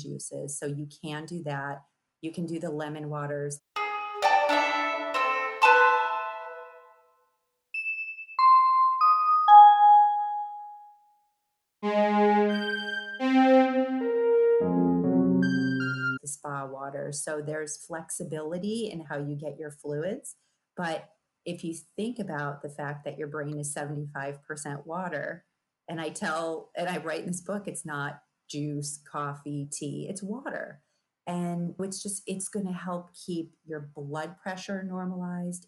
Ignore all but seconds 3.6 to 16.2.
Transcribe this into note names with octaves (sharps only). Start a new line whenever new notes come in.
G#4
D5 G5 A5
D4 E4 A4 E5
C4 A4 E6
B4 E5 A5 C6
E7
C6
D#6
G#5
G#3
G6
C4
A#4
F2 G#3
C3 F#3
G6
F6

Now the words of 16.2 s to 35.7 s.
the spa waters. So there's flexibility in how you get your fluids. But if you think about the fact that your brain is 75% water, and I tell, and I write in this book, it's not juice, coffee, tea, it's water. And it's just it's going to help keep your blood pressure normalized.